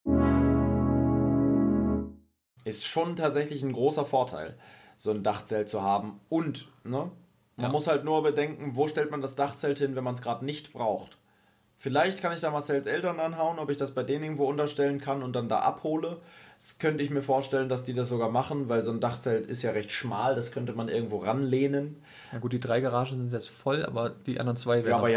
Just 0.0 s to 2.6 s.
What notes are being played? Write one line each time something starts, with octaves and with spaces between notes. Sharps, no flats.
D#2 B2 G#3 C#4 E4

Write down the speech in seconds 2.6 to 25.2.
Ist schon tatsächlich ein großer Vorteil, so ein Dachzelt zu haben. Und, ne? Man ja. muss halt nur bedenken, wo stellt man das Dachzelt hin, wenn man es gerade nicht braucht. Vielleicht kann ich da Marcells Eltern anhauen, ob ich das bei denen irgendwo unterstellen kann und dann da abhole. Das könnte ich mir vorstellen, dass die das sogar machen, weil so ein Dachzelt ist ja recht schmal, das könnte man irgendwo ranlehnen. Ja gut, die drei Garagen sind jetzt voll, aber die anderen zwei Ja, aber ihr